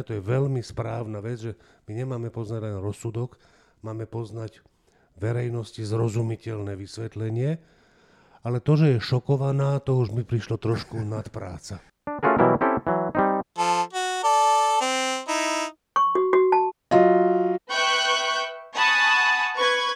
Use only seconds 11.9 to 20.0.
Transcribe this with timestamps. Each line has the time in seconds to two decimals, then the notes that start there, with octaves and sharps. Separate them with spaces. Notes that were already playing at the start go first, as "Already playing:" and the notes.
12.07 D4
12.23 A3 C#4 F4 F#4 G#4 A#4
12.38 B2 E3 F#3 G3 E4 A#4
12.61 C4 C#4 E4 G4 A4
12.87 E3 F#3
13.15 G3 C4 D#4
13.58 F3 A4
13.93 F#4
14.24 A4 D5
14.81 C4
15.28 D#4 E4
15.96 C#6
16.15 F#4
16.33 F#4
16.52 A5
16.91 F#3 F4 D#5
17.71 B4 E5 G5 C#6 F#6 G6
18.75 F#5 G#5 A5 B5 C#6 D#6
19.58 B4 C#6 G#6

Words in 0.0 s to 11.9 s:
To je veľmi správna vec, že my nemáme poznať len rozsudok, máme poznať verejnosti zrozumiteľné vysvetlenie ale to, že je šokovaná, to už mi prišlo trošku nadpráca.